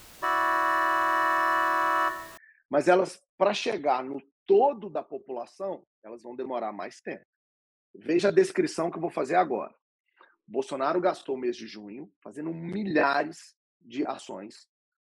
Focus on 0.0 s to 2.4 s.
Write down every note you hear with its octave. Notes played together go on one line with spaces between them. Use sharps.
E4 F#4 D5